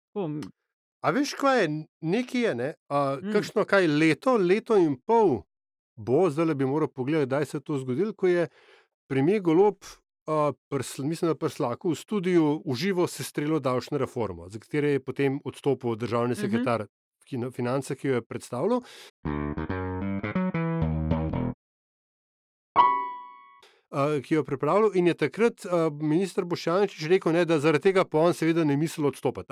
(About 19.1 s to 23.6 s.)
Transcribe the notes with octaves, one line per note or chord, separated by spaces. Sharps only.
D2
D#2
F#2
G2
G#2
F#3
E3
D#2
D#2
E1
B5 C#6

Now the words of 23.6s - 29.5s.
Uh, ki jo je pripravljal, in je takrat uh, ministr Bošjanič rekel, ne, da zaradi tega pa on seveda ne misli odstopiti.